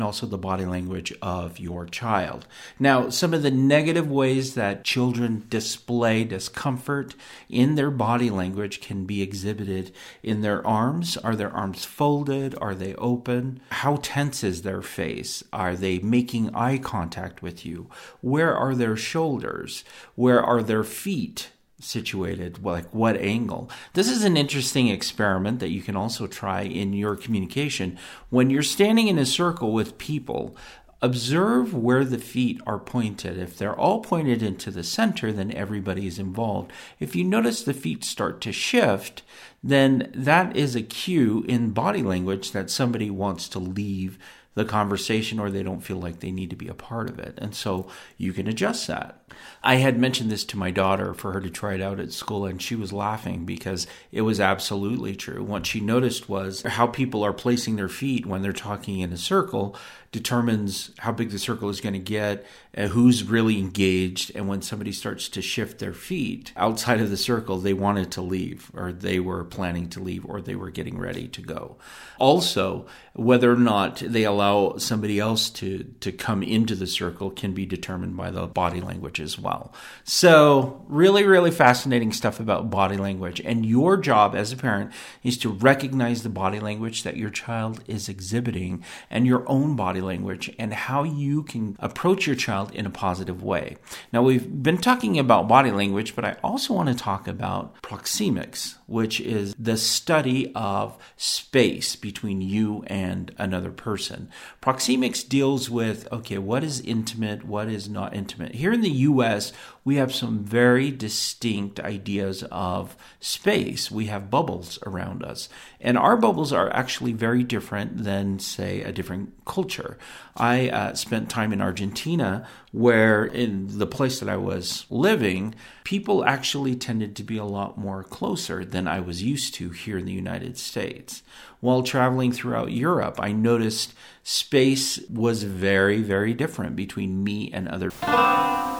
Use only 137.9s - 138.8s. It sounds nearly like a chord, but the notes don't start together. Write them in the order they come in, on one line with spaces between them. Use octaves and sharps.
F4 D4 B3 C4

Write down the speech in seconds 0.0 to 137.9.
also the body language of your child. Now, some of the negative ways that children display discomfort in their body language can be exhibited in their arms? Are their arms folded? Are they open? How tense is their face? Are they making eye contact with you? Where are their shoulders? Where are their feet? situated like what angle this is an interesting experiment that you can also try in your communication when you're standing in a circle with people Observe where the feet are pointed. If they're all pointed into the center, then everybody is involved. If you notice the feet start to shift, then that is a cue in body language that somebody wants to leave the conversation or they don't feel like they need to be a part of it. And so you can adjust that. I had mentioned this to my daughter for her to try it out at school, and she was laughing because it was absolutely true. What she noticed was how people are placing their feet when they're talking in a circle determines how big the circle is going to get, who's really engaged. And when somebody starts to shift their feet outside of the circle, they wanted to leave, or they were planning to leave, or they were getting ready to go. Also, whether or not they allow somebody else to, to come into the circle can be determined by the body language as well. So, really, really fascinating stuff about body language. And your job as a parent is to recognize the body language that your child is exhibiting and your own body language and how you can approach your child in a positive way. Now, we've been talking about body language, but I also want to talk about proxemics, which is the study of space between you and another person. Proxemics deals with, okay, what is intimate, what is not intimate. Here in the US, we have some very distinct ideas of space. We have bubbles around us. And our bubbles are actually very different than, say, a different culture. I uh, spent time in Argentina where, in the place that I was living, people actually tended to be a lot more closer than I was used to here in the United States. While traveling throughout Europe, I noticed space was very, very different between me and other